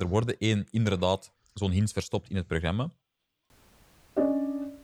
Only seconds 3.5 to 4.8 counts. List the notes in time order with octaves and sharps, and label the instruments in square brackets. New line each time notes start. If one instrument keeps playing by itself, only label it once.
[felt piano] C#4 D4 D5 D#5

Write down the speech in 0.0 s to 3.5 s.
Er worden één, inderdaad zo'n hints verstopt in het programma.